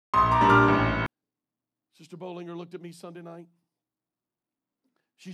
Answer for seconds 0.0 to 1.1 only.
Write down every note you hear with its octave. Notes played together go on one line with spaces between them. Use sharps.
A#1 C6 D#6
A#5 D6
A#2 G3 D4
D6 F6
A1